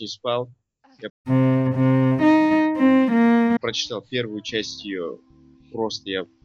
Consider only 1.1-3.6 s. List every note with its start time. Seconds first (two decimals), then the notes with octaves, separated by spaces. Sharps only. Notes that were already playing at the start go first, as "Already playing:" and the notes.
1.28 C3
1.75 C3
2.22 D#4
2.77 C4
3.12 A#3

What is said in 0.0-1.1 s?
не спал. Я